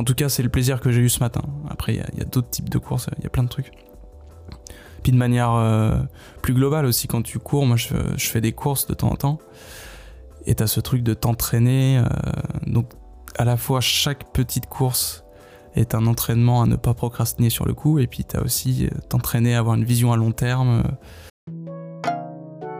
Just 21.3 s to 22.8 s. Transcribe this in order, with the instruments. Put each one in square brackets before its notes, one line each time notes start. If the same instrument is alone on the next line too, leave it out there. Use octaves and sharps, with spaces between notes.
[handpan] E3
C#5
[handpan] C#3 D#4 [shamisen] B3 C#4 F5
[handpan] F#4 A4 F#5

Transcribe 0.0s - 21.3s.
En tout cas, c'est le plaisir que j'ai eu ce matin. Après, il y a, d'autres types de courses, il y a plein de trucs. Puis de manière euh, plus globale aussi, quand tu cours, moi je, je, fais des courses de temps en temps. Et t'as ce truc de t'entraîner. Euh, donc, à la fois, chaque petite course est un entraînement à ne pas procrastiner sur le coup. Et puis, t'as aussi euh, t'entraîner à avoir une vision à long terme,